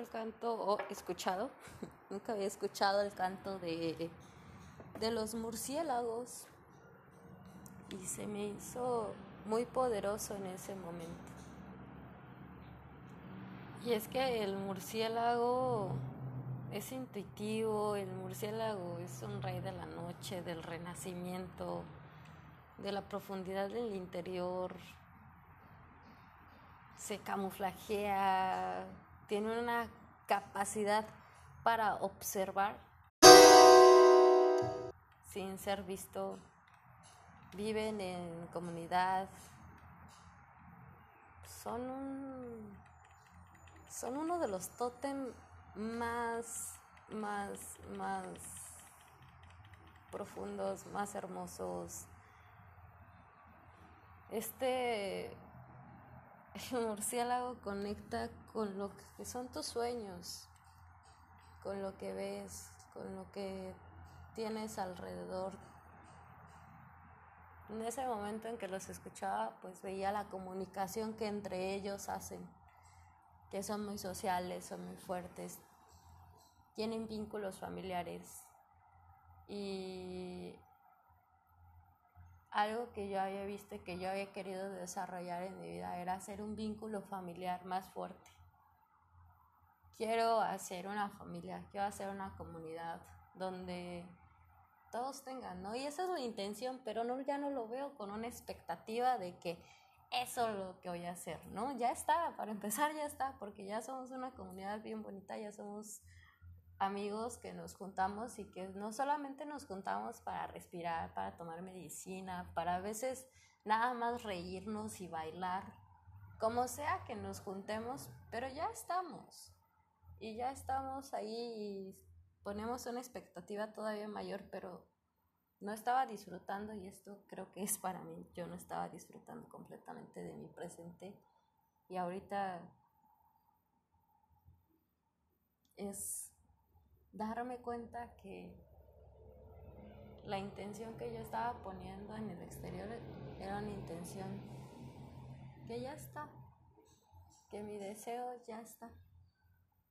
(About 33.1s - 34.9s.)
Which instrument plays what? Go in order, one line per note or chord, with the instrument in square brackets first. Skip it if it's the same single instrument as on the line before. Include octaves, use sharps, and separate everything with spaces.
[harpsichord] D#4 E4 F#4 G4 B4 C5